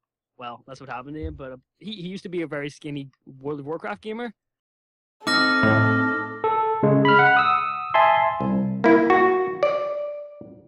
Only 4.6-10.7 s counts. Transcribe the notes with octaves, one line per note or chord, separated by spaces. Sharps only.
C4 D#4 A4 D6 F6 A#6
A2
A4
C#3 G#3
B5 F6
F#5
D#6 E6
E5 G#5 A5 C6
C2
A#3 E4
F#4
D5